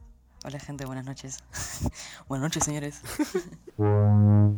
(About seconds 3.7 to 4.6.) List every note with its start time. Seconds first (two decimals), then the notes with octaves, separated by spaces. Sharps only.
3.78 G#2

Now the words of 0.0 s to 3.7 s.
Hola gente, buenas noches. buenas noches señores.